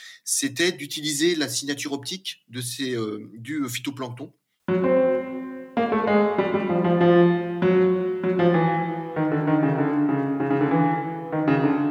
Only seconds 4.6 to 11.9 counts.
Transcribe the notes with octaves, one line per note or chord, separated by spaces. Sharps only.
F#3
C4
A#3
A3
G#3
G3
G3
F3
F3
F3
F#3
F#3
F3
E3
D#3
D3
D#3
C#3
D3
C#3
C#3
C#3
D3
E3
D#3
C#3
D3